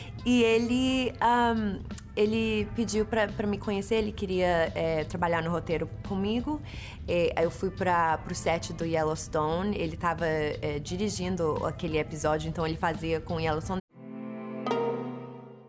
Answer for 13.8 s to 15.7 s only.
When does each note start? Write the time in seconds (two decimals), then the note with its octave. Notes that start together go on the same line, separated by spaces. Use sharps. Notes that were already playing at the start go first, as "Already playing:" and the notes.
13.92 C3 E3 A3
14.66 B3 A#4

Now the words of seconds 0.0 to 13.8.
E ele, um, ele pediu para me conhecer, ele queria é, trabalhar no roteiro comigo. E, eu fui para o set do Yellowstone, ele estava é, dirigindo aquele episódio, então ele fazia com o Yellowstone,